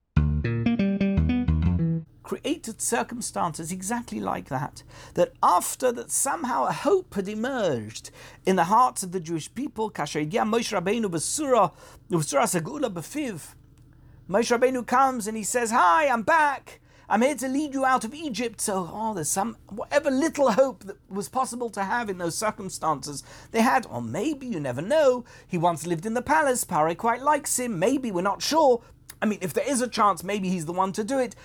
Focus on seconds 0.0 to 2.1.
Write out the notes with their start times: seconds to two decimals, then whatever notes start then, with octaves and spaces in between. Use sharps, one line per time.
0.16 D2
0.44 A#2
0.66 A#3
0.79 G3
1.01 G3
1.17 D#2
1.29 B3
1.48 D#2
1.65 F2
1.79 E3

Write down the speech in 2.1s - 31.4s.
created circumstances exactly like that. That after that somehow a hope had emerged in the hearts of the Jewish people, Moshe Rabbeinu segula comes and he says, Hi, I'm back. I'm here to lead you out of Egypt. So, oh, there's some, whatever little hope that was possible to have in those circumstances, they had. Or maybe, you never know, he once lived in the palace. Pare quite likes him. Maybe, we're not sure. I mean, if there is a chance, maybe he's the one to do it.